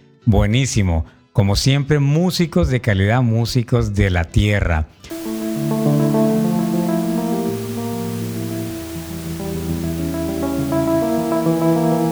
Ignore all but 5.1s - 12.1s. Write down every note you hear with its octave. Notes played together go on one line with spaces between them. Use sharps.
E4
A3
E4
D3
A3
D3
E4
A3
F3
F3
E4
F3
E4
A#3
A#3
G4
A2
A#3
A#3
F3
A2
E4
E4
E4
E2
E2
E3
G3
E2
G3
E2
E2
E4
C#4
E4
G3
C#4
C#3
E4
E4
A#3
E3
E4
E3
E4
A#3
E3